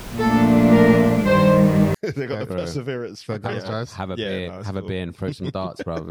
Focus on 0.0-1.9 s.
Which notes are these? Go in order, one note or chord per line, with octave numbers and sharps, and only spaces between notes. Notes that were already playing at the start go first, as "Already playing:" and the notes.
A#2 F3 A3 D4 A4
A#4
G2 D#3 G3 C5